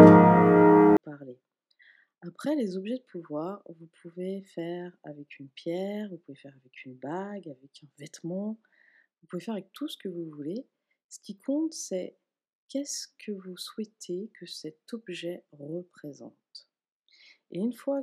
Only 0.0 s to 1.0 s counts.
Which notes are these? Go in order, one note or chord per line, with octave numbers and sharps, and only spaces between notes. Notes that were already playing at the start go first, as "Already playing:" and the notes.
Already playing: G#2 F3 A#3 D#4 A#4